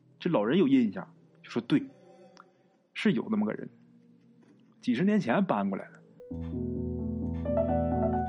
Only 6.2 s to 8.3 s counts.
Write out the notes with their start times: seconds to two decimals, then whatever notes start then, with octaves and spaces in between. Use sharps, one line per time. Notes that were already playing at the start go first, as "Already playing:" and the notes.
Already playing: B4
6.30 E2
6.53 B2 A3
6.76 E2
6.99 B2 A3
7.22 E2
7.45 B2 A3 D5
7.57 E5
7.68 E2 D5 F#5
7.91 B2 A3 F#5
8.02 E5
8.13 F#5